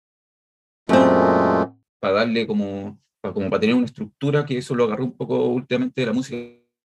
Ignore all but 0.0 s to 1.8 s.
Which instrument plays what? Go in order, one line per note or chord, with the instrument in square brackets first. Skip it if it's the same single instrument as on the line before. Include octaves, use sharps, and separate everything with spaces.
[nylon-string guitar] F#2 C4 [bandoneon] A#2 G#3 A3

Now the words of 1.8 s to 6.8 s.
para darle como, para, como para tener una estructura, que eso lo agarré un poco últimamente de la música,